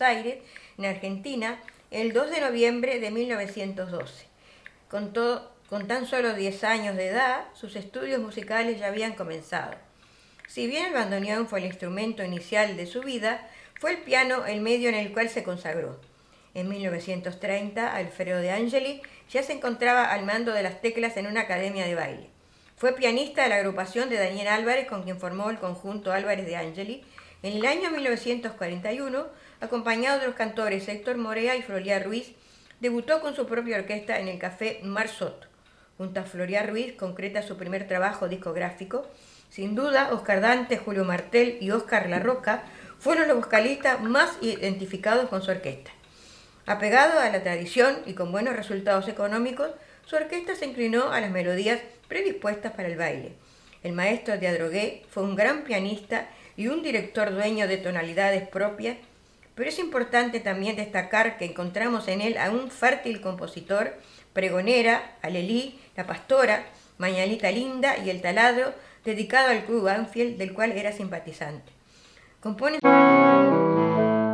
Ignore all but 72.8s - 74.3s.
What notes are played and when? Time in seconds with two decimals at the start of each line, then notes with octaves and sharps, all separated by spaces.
72.83 E3 B3 C#4
73.06 C3
73.29 G3
73.51 E3
73.73 A2
73.97 A3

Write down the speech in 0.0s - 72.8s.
Aires, en Argentina, el 2 de noviembre de 1912. Con, tan solo 10 años de edad, sus estudios musicales ya habían comenzado. Si bien el bandoneón fue el instrumento inicial de su vida, fue el piano el medio en el cual se consagró. En 1930, Alfredo de Angeli ya se encontraba al mando de las teclas en una academia de baile. Fue pianista de la agrupación de Daniel Álvarez, con quien formó el conjunto Álvarez de Angeli. En el año 1941, acompañado de los cantores Héctor Morea y Floria Ruiz, debutó con su propia orquesta en el Café Marsot. Junto a Floria Ruiz concreta su primer trabajo discográfico. Sin duda, Oscar Dante, Julio Martel y Oscar La Roca fueron los vocalistas más identificados con su orquesta. Apegado a la tradición y con buenos resultados económicos, su orquesta se inclinó a las melodías predispuestas para el baile. El maestro de Adrogué fue un gran pianista y un director dueño de tonalidades propias, pero es importante también destacar que encontramos en él a un fértil compositor, pregonera, Alelí, La Pastora, Mañalita Linda y El Taladro, dedicado al club Anfield del cual era simpatizante. Compone